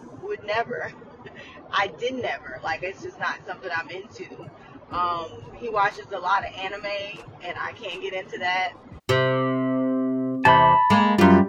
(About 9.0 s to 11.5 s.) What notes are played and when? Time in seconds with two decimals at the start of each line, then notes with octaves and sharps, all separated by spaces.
9.09 C3
10.45 E2 C3 A5 B5
10.90 G#3 A#3
11.18 F#2 G3 F4